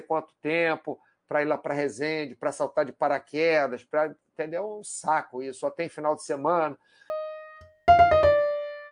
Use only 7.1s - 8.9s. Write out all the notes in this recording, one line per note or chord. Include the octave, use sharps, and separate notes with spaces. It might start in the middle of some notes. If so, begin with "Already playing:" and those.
Already playing: D#5
F5
F5
D#5
D5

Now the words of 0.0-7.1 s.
quanto tempo para ir lá para Resende, para saltar de paraquedas, para entendeu? É um saco isso, só tem final de semana.